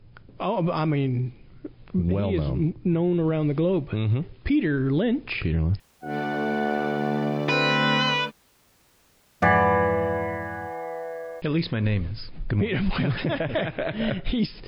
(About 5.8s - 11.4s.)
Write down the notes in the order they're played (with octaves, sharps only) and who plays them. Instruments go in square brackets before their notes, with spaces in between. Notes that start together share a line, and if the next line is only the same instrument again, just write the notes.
[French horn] D2 [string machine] D3 A3 D5 [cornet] F#5
[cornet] C4 [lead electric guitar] B4
[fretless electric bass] F2 G#2 [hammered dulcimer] E3 D5 F#5